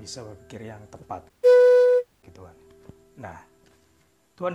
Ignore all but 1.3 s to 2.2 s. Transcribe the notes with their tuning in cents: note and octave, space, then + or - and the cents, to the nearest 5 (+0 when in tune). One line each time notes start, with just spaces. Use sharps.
B4 +5